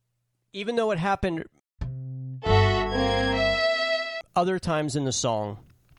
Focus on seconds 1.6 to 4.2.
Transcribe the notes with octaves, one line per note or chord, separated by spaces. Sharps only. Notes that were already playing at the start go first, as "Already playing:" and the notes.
C3
G1 G2 F#4 A4 E5
A#3 C4 G#6
E5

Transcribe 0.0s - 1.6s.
Even though it happened